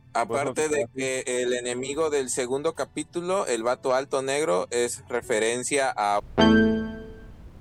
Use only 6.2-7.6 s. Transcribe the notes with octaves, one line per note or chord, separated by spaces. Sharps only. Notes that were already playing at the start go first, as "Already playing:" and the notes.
E2 A3 G6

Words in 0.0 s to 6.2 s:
Aparte de que el enemigo del segundo capítulo, el vato alto negro, es referencia a